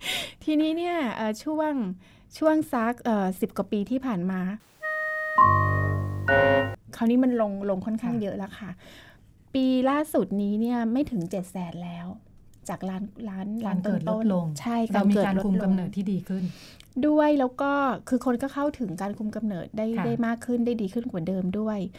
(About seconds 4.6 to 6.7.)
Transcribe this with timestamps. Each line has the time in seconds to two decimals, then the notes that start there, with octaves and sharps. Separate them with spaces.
4.83 D#5
5.38 G1 C6 C#6
6.28 G#1 C#3 C4 A#5 F#6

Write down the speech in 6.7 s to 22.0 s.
คราวนี้มันลงลงค่อนข้างค่ะเยอะแล้วค่ะปีล่าสุดนี้เนี่ยไม่ถึงเจ็ดแสนแล้วจากล้านล้านการเกิดลต้ดนๆลงใช่เรามีดการลดคุมลงกำเนิดที่ดีขึ้นด้วยแล้วก็คือคนก็เข้าถึงการคุมกำเนิดได้ค่ะได้มากขึ้นได้ดีขึ้นกว่าเดิมด้วย